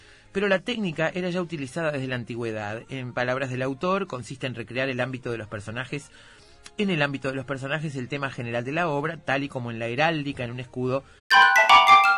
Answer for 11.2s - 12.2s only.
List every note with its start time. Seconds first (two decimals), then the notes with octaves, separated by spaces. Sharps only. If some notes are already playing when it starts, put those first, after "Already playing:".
11.31 G5 B5 C6 G6 A6
11.42 F#6
11.56 E5 A5 B6
11.69 F#5 G5 A#5 B5 C#6 D6
11.87 G5 D6 C7
12.04 F6 E7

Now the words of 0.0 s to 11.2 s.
Pero la técnica era ya utilizada desde la antigüedad. En palabras del autor, consiste en recrear el ámbito de los personajes. En el ámbito de los personajes, el tema general de la obra, tal y como en la heráldica, en un escudo,